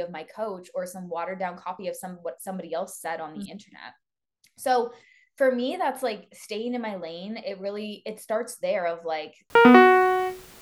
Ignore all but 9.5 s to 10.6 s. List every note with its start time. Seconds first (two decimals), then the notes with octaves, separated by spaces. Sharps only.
9.55 A#4
9.65 B3
9.74 F#4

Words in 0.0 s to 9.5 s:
of my coach or some watered down copy of some what somebody else said on the mm-hmm. internet. So for me that's like staying in my lane it really it starts there of like